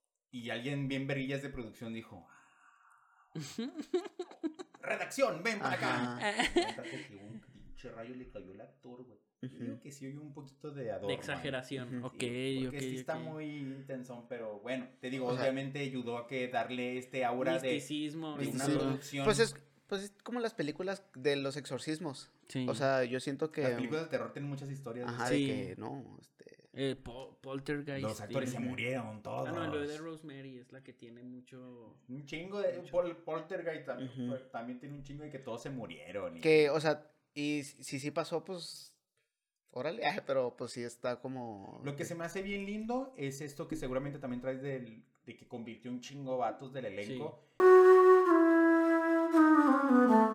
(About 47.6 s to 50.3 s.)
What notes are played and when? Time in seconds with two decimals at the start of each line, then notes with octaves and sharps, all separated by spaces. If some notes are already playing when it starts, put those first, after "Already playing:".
Already playing: F#4
48.25 F4
48.30 E4
49.31 E4
49.37 D#4
49.55 D4
49.67 C4
49.72 C#4
49.89 B3
50.08 A3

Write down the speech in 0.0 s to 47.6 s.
Y alguien bien verillas de producción dijo: "Ah, Redacción, ven para acá. Ajá. Que un pinche rayo le cayó al actor, güey. Yo digo que sí oye un poquito de adorno. De exageración. Ok, Sí, ok, porque sí está muy intenso, pero bueno, te digo, O sea- obviamente ayudó a que darle este aura de, Misticismo. de una producción. Pues es, pues es como las películas de los exorcismos. Sí. O sea, yo siento que. Las películas de terror tienen muchas historias. Ajá, Sí. de que no, este. Eh, Po- Poltergeist. Los actores se murieron todos. Ah, no, lo de Rosemary es la que tiene mucho... Un chingo de. Pol, Poltergeist también, pues, también tiene un chingo de que todos se murieron. y- Que, o sea, y si si sí pasó, pues. Órale, pero pues sí está como. Lo que se me hace bien lindo es esto que seguramente también traes del, de que convirtió un chingo de vatos del elenco.